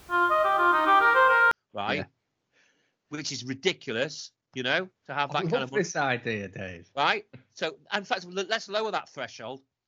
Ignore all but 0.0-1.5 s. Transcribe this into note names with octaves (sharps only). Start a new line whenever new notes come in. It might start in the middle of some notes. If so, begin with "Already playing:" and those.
F4
D#5
G4
F4
D#4
G4
A#4
C5
A#4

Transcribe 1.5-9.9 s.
right? Yeah. Which is ridiculous, you know, to have I that love kind of money, this idea, Dave. right? So, in fact, let's lower that threshold.